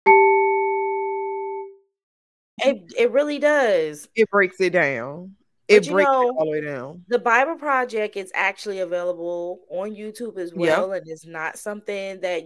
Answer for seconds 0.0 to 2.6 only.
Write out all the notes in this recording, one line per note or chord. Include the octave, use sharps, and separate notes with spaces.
G4 A5 C#7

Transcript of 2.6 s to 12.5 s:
It, it really does. It breaks it down. It breaks know, it all the way down. The Bible Project is actually available on YouTube as well, and it's not something that